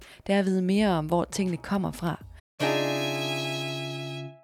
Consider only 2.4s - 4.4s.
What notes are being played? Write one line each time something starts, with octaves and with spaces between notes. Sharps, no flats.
C#3 D4 D#4 F4 G#4 E5 G#5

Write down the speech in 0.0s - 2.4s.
det er at vide mere om, hvor tingene kommer fra,